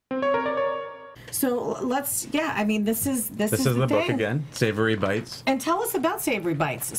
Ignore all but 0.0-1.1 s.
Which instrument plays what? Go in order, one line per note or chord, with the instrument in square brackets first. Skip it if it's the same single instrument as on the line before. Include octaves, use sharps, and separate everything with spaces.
[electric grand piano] C4
C#5
A#4
D5
C#5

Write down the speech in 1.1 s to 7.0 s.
So let's, yeah, I mean, this is this, This is the book thing. again, Savory Bites. And tell us about Savory Bites.